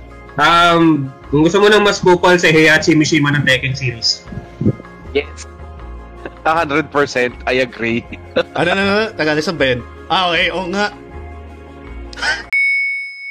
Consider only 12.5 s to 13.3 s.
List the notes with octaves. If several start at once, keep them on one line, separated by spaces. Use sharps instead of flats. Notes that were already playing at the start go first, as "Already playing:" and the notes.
C#7